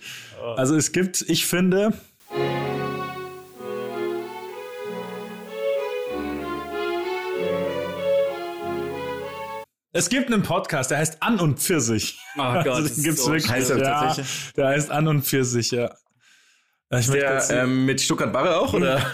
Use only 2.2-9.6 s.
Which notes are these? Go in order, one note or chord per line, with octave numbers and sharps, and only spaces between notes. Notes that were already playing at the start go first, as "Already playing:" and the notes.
F2 C#3 F3 G#3 B3 F4 G#4
F#4
B2 G#3 B3 F#4
F4 G#4
F#4 A4
G#4 B4
B2 F#3 A3
A4 C#5
G#4 B4
D2 D3 G#3 F#4
F4
F4 G#4
F#4 A4
F#2 C#3 F3 A4 C#5
B4 D5
A4 C#5
F4 G#4
F2 C#3 G#3 F4 G#4
G#4 B4
A4 C#5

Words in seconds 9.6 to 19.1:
es gibt einen Podcast, der heißt An und Pfirsich. Oh Gott, Also den gibt's so wirklich. Heißt er ja, der heißt An und Pfirsich, ja. Ich Der ähm, mit Stuttgart Barre auch, oder?